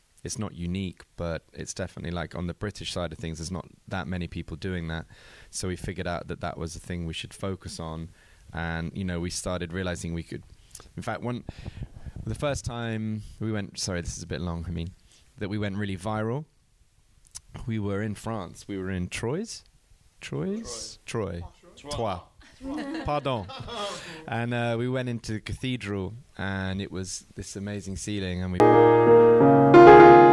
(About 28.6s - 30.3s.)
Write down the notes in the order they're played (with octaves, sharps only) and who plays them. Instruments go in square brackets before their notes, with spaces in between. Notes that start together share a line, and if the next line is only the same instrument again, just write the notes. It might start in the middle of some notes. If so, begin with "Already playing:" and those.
Already playing: [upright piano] A#2 D#4 G#4
A#3
A#3
C#3
D#3 F4
G#4
F4